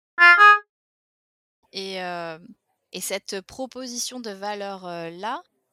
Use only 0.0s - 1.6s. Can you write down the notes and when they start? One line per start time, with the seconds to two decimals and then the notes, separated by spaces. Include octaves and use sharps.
0.19 F4
0.38 G#4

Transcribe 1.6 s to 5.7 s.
Et, et cette proposition de valeur-là,